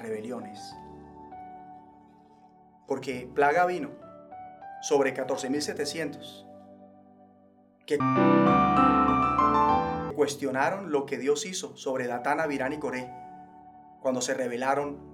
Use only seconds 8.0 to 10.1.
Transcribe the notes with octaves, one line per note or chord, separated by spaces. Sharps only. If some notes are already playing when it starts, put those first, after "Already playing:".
Already playing: C3 D6
E3 G3 D4
D2 D6
D3 C4 E6
C3 D6
E6
A3 D4 C6
A5
E2 G5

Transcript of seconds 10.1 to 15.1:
cuestionaron lo que Dios hizo sobre Datán, Abirán y Coré cuando se rebelaron